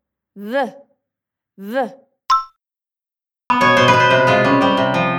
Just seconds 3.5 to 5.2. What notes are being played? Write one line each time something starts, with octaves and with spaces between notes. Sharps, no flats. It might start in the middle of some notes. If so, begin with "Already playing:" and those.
Already playing: B3
B2 C#5
B2 C5
B4
B2
C5
C3 B4
G#3 F4
G3 C#4
G3 C4
C3
F3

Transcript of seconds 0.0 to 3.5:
V, V.